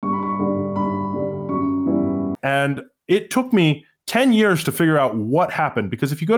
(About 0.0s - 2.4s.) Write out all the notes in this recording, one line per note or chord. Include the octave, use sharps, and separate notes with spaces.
G2 C#6
B5
C#6
D3 G3 D4
G2 B5
D3 G3 D4
F#2 C#6
E3 G3 B3 E4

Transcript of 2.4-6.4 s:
And it took me 10 years to figure out what happened because if you go